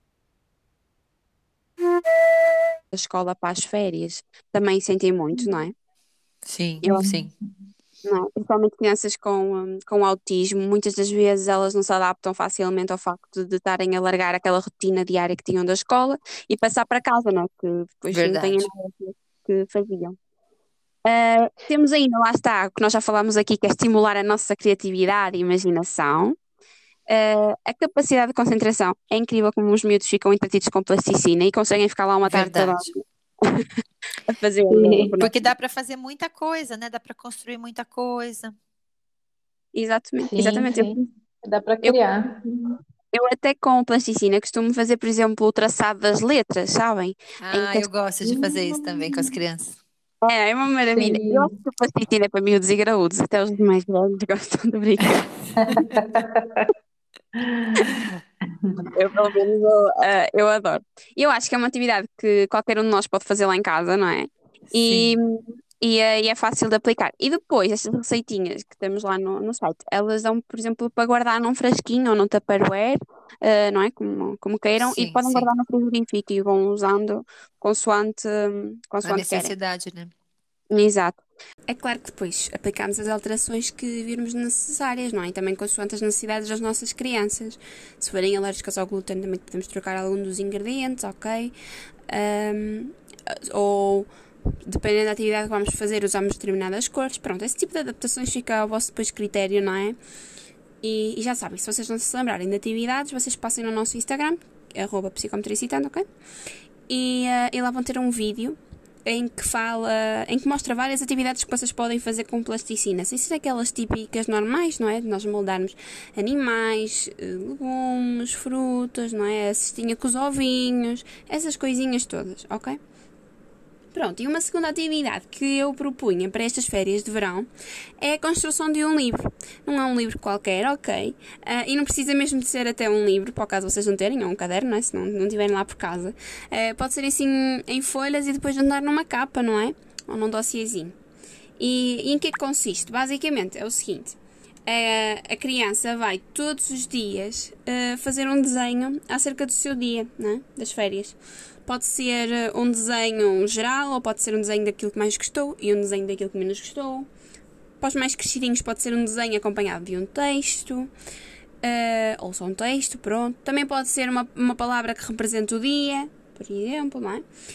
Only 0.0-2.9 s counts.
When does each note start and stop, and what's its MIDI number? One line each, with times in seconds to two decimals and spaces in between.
1.79 1.98 65
2.05 2.70 76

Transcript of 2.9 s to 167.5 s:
escola para as férias, também sentem muito, não é? Sim, Eu, sim. Não, é? principalmente crianças com, um, com autismo, muitas das vezes elas não se adaptam facilmente ao facto de estarem a largar aquela rotina diária que tinham da escola e passar para casa, não é? Que depois Verdade. não têm nada que faziam. Uh, temos ainda, lá está, o que nós já falámos aqui, que é estimular a nossa criatividade e imaginação. Uh, a capacidade de concentração é incrível como os miúdos ficam entretidos com plasticina e conseguem ficar lá uma tarde toda a fazer. Porque dá para fazer muita coisa, né? Dá para construir muita coisa. Exatamente, sim, exatamente. Sim. Dá para criar. Eu, eu até com plasticina costumo fazer, por exemplo, o traçado das letras, sabem? Ah, eu gosto de fazer isso também com as crianças. É, é uma maravilha. Sim. Eu acho que a plasticina é para miúdos e graúdos, até os mais velhos gostam de brincar. Eu, pelo menos, eu, uh, eu adoro. Eu acho que é uma atividade que qualquer um de nós pode fazer lá em casa, não é? E, e, é, e é fácil de aplicar. E depois, estas receitinhas que temos lá no, no site, elas dão, por exemplo, para guardar num frasquinho ou num tupperware, uh, não é? Como, como queiram, sim, e podem sim. guardar no frigorífico e vão usando consoante, consoante A necessidade, querem. né? Exato. É claro que depois aplicamos as alterações que virmos necessárias, não é? E também consoante as necessidades das nossas crianças. Se forem alérgicas ao glúten, também podemos trocar algum dos ingredientes, ok? Um, ou dependendo da atividade que vamos fazer, usamos determinadas cores. Pronto, esse tipo de adaptações fica ao vosso depois critério, não é? E, e já sabem, se vocês não se lembrarem de atividades, vocês passem no nosso Instagram, arroba psicometricitando, ok? E, uh, e lá vão ter um vídeo em que fala, em que mostra várias atividades que vocês podem fazer com plasticina, sem ser aquelas típicas normais, não é? De nós moldarmos animais, eh, legumes, frutas, não é? A cestinha com os ovinhos, essas coisinhas todas, ok? Pronto, e uma segunda atividade que eu propunha para estas férias de verão é a construção de um livro. Não é um livro qualquer, ok? Uh, e não precisa mesmo de ser até um livro, o caso vocês não terem, ou um caderno, não é? se não, não tiverem lá por casa. Uh, pode ser assim em folhas e depois andar numa capa, não é? Ou num dossiezinho. E, e em que consiste? Basicamente é o seguinte: a, a criança vai todos os dias uh, fazer um desenho acerca do seu dia, né? das férias. Pode ser eh, um desenho geral ou pode ser um desenho daquilo que mais gostou e um desenho daquilo que menos gostou. Para os mais crescidinhos pode ser um desenho acompanhado de um texto. Uh, ou só um texto, pronto. Também pode ser uma, uma palavra que representa o dia, por exemplo, não é?